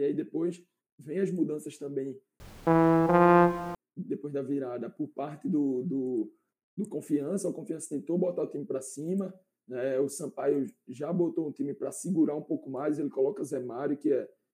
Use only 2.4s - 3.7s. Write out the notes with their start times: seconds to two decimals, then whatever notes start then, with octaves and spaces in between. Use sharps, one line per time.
2.67 E3
3.09 F3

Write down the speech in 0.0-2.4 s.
aí depois vem as mudanças também,